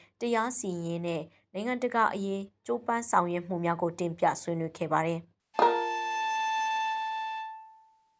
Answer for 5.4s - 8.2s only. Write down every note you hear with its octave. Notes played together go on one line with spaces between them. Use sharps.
F4 A#4 A5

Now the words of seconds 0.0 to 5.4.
တရားစီရင်နဲ့နိုင်ငံတကာအရေးကြိုးပမ်းဆောင်ရွက်မှုများကိုတင်ပြဆွေးနွေးခဲ့ပါတယ်။